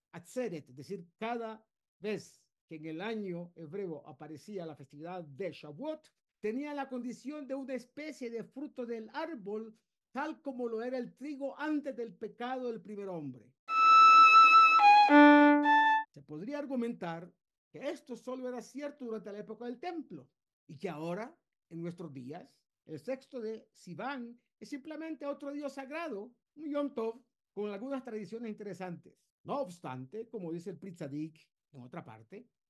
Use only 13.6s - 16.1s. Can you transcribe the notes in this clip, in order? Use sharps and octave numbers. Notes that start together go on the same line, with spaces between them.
E6
G#5
D4
A5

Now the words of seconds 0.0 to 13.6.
atzeret, es decir, cada vez que en el año hebreo aparecía la festividad de Shavuot, tenía la condición de una especie de fruto del árbol, tal como lo era el trigo antes del pecado del primer hombre.